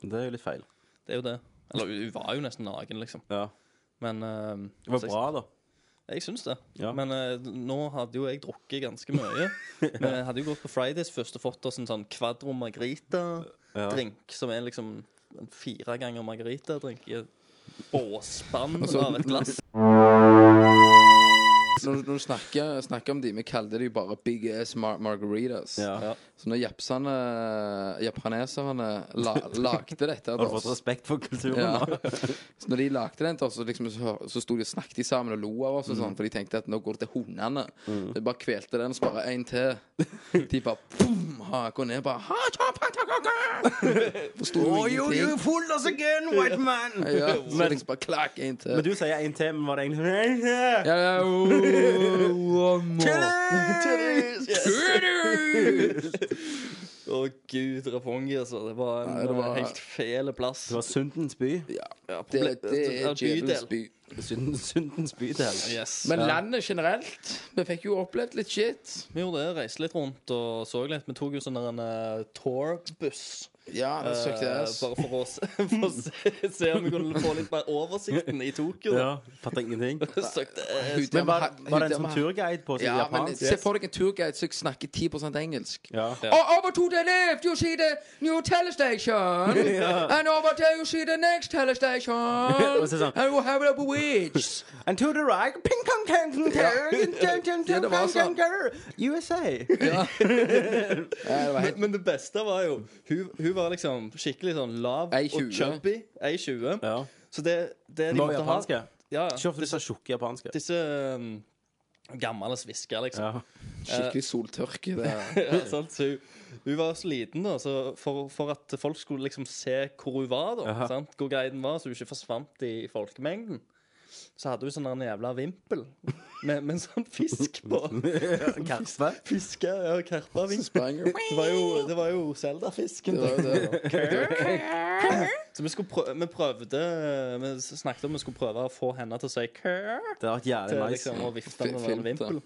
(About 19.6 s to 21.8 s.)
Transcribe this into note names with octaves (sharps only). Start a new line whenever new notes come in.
A2
B5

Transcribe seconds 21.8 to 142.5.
Når, når du snakker, snakker om de, vi kalte de bare Big Ass mar margaritas. Ja. Ja. Så når japsene, japaneserne la, lagde dette Har du fått respekt for kulturen? ja. Så når de lagde den til oss, så, liksom, så, så sto de og snakket de sammen og lo av oss, og Mm. sånn, for de tenkte at nå går det til hundene. De bare kvelte den, og så bare en til. De bare boom, haka ned, bare. Forsto Oh, you, you fooled us again, white man! Ja, så liksom bare klakk, en til. Men du sier en til, men var det egentlig Ja, ja, oh, one more. Å gud, Rapongi, altså. Det var en Nei, det var- eh, helt fæl plass. Det var Sundens by. Ja, Ja, det, proble- det er bydel. djevelens by. Synden, Sundens bydel. Yes. Men landet generelt Vi fikk jo opplevd litt shit. Vi gjorde det, reiste litt rundt og så litt. Vi tok jo sånn der en eh, tourbuss Ja, det Eh, også bare for å, se, for å se, se om vi kunne få litt mer oversikten i Tokyo. Ja, Fatta ingenting. Men var, var det en som sånn turguide på seg Ja, men se for deg en turguide som snakker 10% engelsk. Ja. Oh, over to the left, you see the new telestation. And over there, you see the next telestation. And you have a witch. And to the right ping, pong, pong, pong, pong, Ja, det var sånn. USA. Ja, det helt Men, men det beste var jo hun var liksom skikkelig sånn lav og 1,20. chubby. 1,20. Ja. Så det, det de Var måtte japanske? ha Ja, Ikke ofte disse tjukke japanske. disse um, gamle svisker, liksom. Ja. skikkelig soltørke. Det. Ja, sant? Så hun, hun var så liten, da, så for, for at folk skulle liksom se hvor hun var, da, sant? hvor guiden var, så hun ikke forsvant i folkemengden, så hadde hun sånn en jævla vimpel med, med en sånn fisk på. Karpe. Fiske, ja, karpa vimpel. Det var jo, det var jo Zelda-fisken. Så vi, prøve, vi prøvde Vi snakket om vi skulle prøve å få henne til å si kø. Det var vært jævlig Til nice. liksom å vifte med en vimpel.